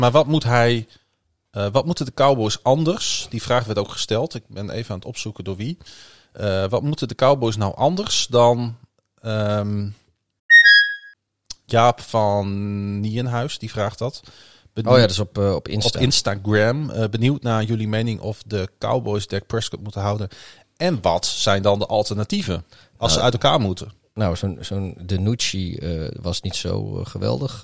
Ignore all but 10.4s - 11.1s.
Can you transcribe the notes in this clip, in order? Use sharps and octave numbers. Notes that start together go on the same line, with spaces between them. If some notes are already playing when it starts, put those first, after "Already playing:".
A#6
G#6